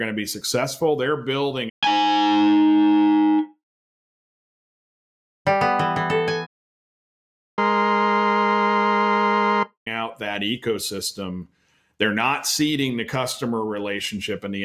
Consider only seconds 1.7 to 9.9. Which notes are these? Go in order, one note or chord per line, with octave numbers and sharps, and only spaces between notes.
D#4 G#5
G3
B3
E3
E3
A4
G#5
G#3 A#4 C6